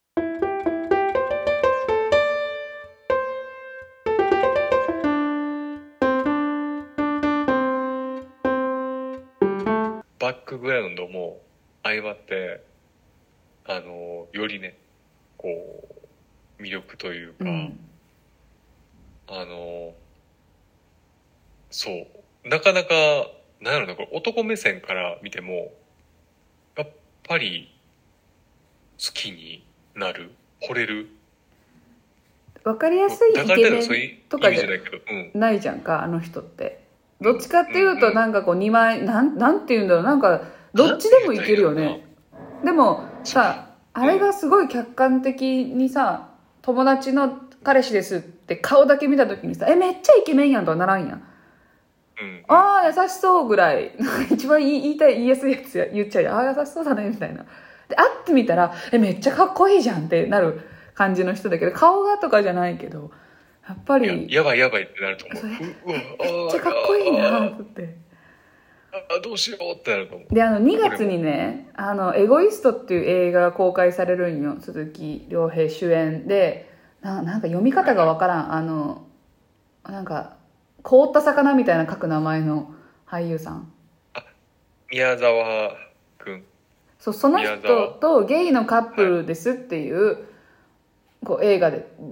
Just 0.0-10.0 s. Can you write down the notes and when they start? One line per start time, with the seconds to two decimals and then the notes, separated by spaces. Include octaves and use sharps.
0.17 E4
0.42 G4
0.66 E4
0.91 G4
1.15 C5
1.31 D5
1.47 D5
1.63 C5
1.88 A4
2.12 D5
3.10 C5
4.06 A4
4.19 G4
4.32 G4
4.43 C5
4.56 D5
4.72 C5
4.88 E4
5.04 D4
6.02 C4
6.26 D4
6.98 D4
7.23 D4
7.48 C4
8.45 C4
9.42 G3
9.66 A3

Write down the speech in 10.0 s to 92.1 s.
バックグラウンドも相まって、あの、よりね、こう、魅力というか、うんあの、そう。なかなか、なんやろな、これ男目線から見ても、やっぱり、好きになる、惚れる。わかりやすいイケメンとかじゃ。ないじゃんかあの人って。どっちかっていうとなんかこう2枚なんなんて言うんだろうなんか どっちでもいけるよね。でもさあれがすごい客観的にさ友達の彼氏ですって顔だけ見た時にさえめっちゃイケメンやんとはならんやんうん。ああ優しそうぐらい。一番言いたい言いやすいやつや言っちゃうよああ優しそうだねみたいな。で会ってみたらえめっちゃかっこいいじゃんってなる感じの人だけど顔がとかじゃないけどやっぱりいやめっやばいやばいってなると思う。ううわちゃかっこいいなって。あどうしようってなると思う。であの2月にね「あのエゴイスト」っていう映画が公開されるんよ。鈴木亮平主演で。ななんか読み方がわからん。あのなんか凍った魚みたいな書く名前の俳優さん。宮沢くん。そうその宮人沢。とゲイのカップルですっていうこう映画で